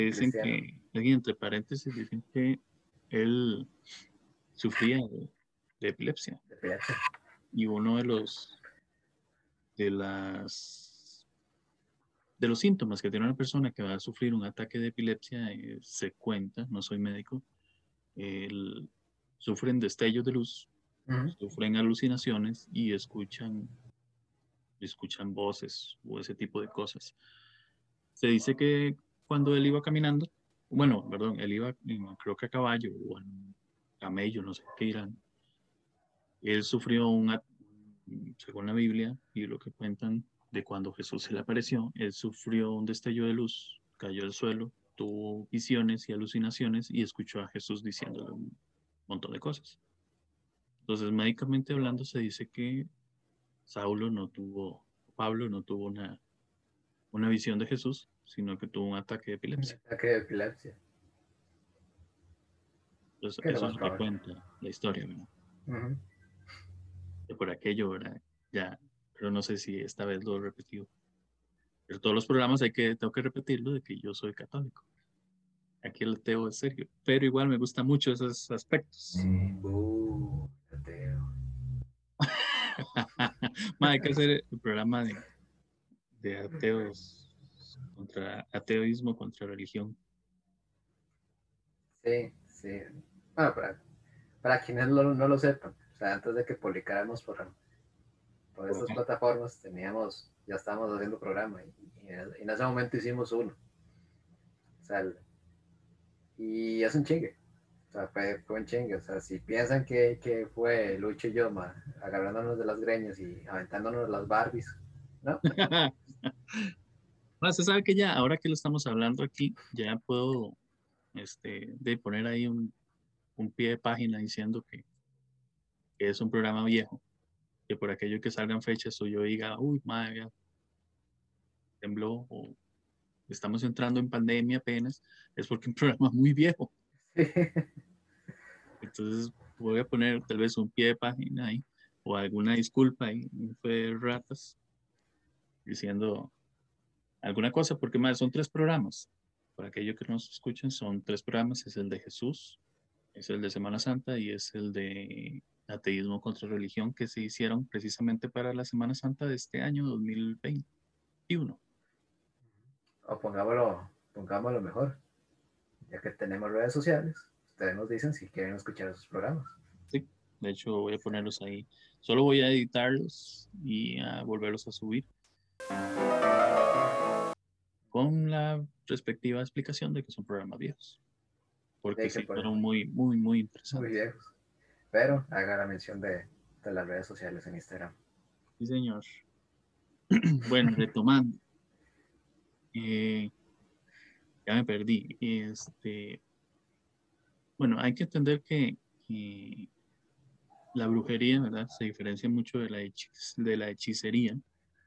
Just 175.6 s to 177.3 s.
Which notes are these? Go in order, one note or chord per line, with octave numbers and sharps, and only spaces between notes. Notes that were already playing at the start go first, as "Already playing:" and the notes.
Already playing: C5
G2
E3 G3 B3
D#5
A2 D5 E5
D#5 F5
E3 A3
C#5 D#5
C3
E3 A3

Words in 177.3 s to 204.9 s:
con la respectiva explicación de que son programas viejos. Porque sí, fueron muy, muy, muy interesantes. Muy viejos. Pero haga la mención de, de las redes sociales en Instagram. Sí, señor. bueno, retomando. Eh, ya me perdí. Este, bueno, hay que entender que, la brujería, ¿verdad? Se diferencia mucho de la, de la hechicería.